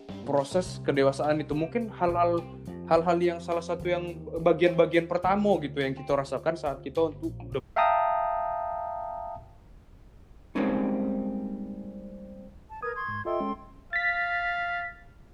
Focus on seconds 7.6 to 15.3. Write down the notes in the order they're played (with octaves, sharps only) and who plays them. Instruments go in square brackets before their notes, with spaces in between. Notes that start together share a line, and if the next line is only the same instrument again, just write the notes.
[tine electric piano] E5 F5 G5 A5 A#5 D#6
[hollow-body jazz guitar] G3 G#3 A#3 C4 C#4 D#4
[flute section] A5
[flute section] A#4 B4 G#6 [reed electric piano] D#6
[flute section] C6 C#6 G#6
[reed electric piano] G#2
[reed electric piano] F4 D#5 E5 [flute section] A4 G5 C6
[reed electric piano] G#3 C#4
[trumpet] F5 [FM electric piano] A6 B6